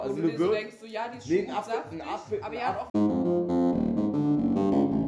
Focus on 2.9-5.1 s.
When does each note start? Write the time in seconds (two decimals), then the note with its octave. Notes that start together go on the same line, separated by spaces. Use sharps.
2.94 G#2
3.09 F2
3.24 F3
3.48 F2
3.72 D#1
3.96 G#2
4.13 D3
4.37 F#1
4.55 G2
4.72 C#2
4.91 A1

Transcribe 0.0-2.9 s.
Also du eine dir so Birne. denkst, so, ja, die ist Nee, gut Apfel- saftig, ein Apfel- aber ja, hat auch